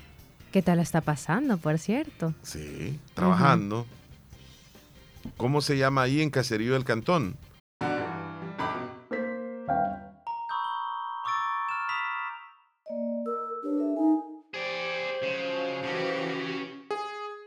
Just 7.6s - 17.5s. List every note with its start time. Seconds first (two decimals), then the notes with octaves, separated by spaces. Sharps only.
7.81 G#2 B2 D3 D4 F#4
7.98 G2 E3
8.42 G3
8.59 G1 C#2 B5 D6
8.74 B2
9.11 A#3 C5 B6
9.68 G1 D#2 C#5 F5 G5
10.27 A#5
10.49 B5 C#6 D#6 E6 G6
10.64 G7
11.24 A#5 C#6 D6 E6 A6 D7
11.69 F6 E7
11.88 B5 C#6 D#6 B6 F7
12.86 A#3 D5 D#5
13.26 A#4 E6
13.63 D4 G4 B4 C#5
13.78 A4 A#4 E5
13.96 D#4 G#5
14.54 G4 G#4 C5 D5
15.23 C#3 F3 F#3 G#3
15.84 C#3 E3 C#4 F#4 G4
16.91 G#4